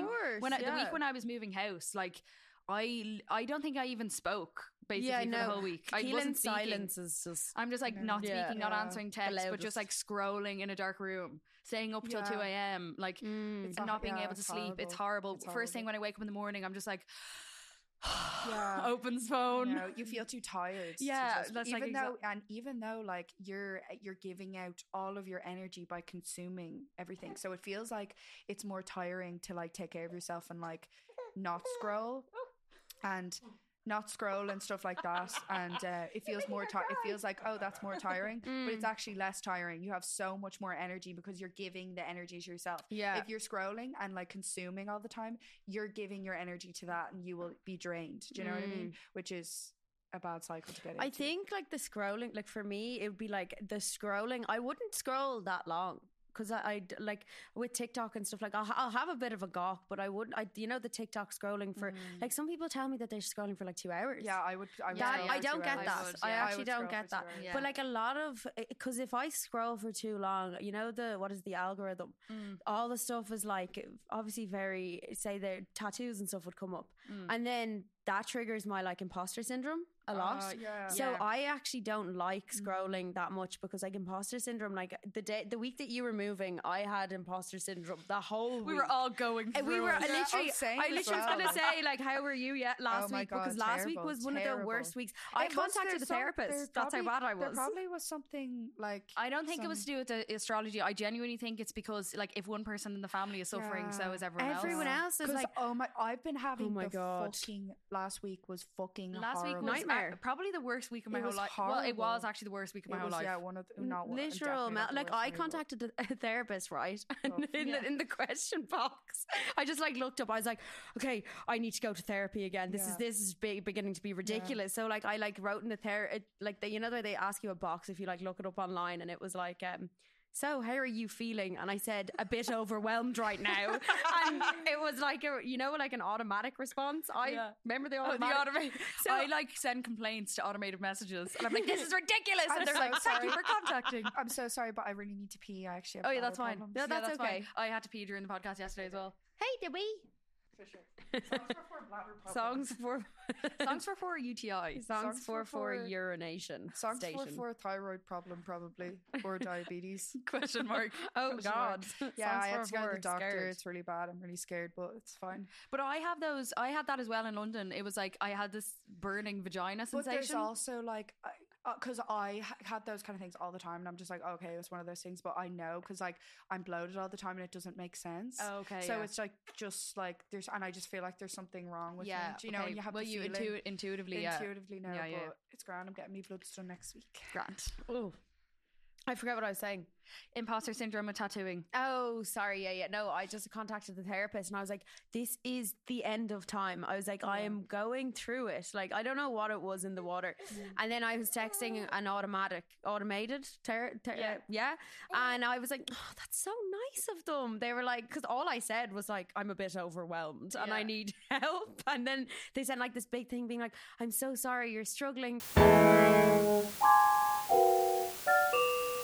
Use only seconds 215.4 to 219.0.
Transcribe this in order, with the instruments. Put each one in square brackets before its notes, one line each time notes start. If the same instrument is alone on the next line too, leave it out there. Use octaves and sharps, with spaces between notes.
[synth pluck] E2 A5 [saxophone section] E3 A3 [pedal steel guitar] G#3
[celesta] G#5 A5 C6 D6 G#6
F#4 A#4 B4 F5 G5
D5 F#5 F6 A6
B4 D6 E7 F7